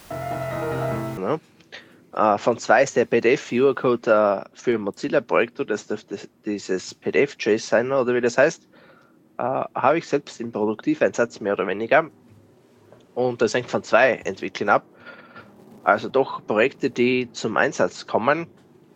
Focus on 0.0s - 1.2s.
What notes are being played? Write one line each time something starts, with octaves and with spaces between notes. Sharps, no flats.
F1 E5
F5
F1 E5
E5
E2 D#5
A#4
C3 D#5
E5
A2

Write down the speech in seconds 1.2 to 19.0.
Ne? Äh, von zwei ist der PDF-Viewer-Code äh, für Mozilla-Projektor, das dürfte dieses PDF-JSON oder wie das heißt, äh, habe ich selbst im Produktiveinsatz mehr oder weniger. Und das hängt von zwei Entwicklern ab. Also doch Projekte, die zum Einsatz kommen.